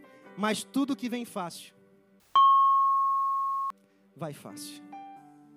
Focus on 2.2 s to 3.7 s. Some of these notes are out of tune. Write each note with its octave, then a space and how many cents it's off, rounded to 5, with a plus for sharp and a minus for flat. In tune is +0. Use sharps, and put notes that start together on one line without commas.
C#6 -30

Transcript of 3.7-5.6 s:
vai fácil.